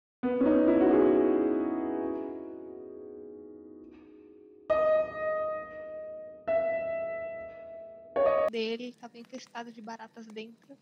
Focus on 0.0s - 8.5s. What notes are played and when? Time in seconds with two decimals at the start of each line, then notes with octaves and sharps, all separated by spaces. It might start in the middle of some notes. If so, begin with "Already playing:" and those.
0.23 B3
0.41 C#4
0.46 D#4
0.67 E4
0.80 F#4
0.90 G#4
4.70 D#5
6.48 E5
8.16 C#5
8.26 D#5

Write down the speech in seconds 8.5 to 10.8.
dele estava infestado de baratas dentro.